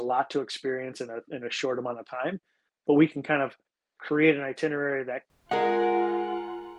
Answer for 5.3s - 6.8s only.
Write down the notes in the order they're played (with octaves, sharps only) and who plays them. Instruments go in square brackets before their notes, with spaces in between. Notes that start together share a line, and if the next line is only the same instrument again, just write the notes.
[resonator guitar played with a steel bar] G#3 G#4 A#4 [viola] F4 [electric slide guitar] F#5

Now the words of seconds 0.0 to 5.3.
lot to experience in a in a short amount of time, but we can kind of create an itinerary that